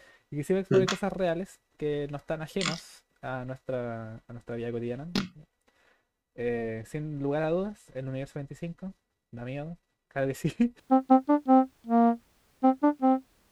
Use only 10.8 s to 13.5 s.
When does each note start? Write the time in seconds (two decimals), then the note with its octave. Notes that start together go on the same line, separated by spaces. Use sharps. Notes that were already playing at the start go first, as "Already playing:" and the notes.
10.91 C4
11.10 C4
11.29 D4
11.48 C4
11.87 A#3
12.64 C4
12.83 D4
13.02 C4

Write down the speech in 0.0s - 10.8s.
y quisiera explorar Mm. cosas reales que no están ajenos a nuestra, a nuestra vida cotidiana. Eh, sin lugar a dudas, el universo 25 da miedo, claro que sí.